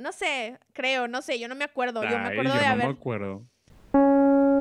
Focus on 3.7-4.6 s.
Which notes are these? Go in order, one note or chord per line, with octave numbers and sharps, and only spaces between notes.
C#4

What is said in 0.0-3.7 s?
No sé, creo, no sé, yo no me acuerdo. yo me acuerdo de haber. No me acuerdo.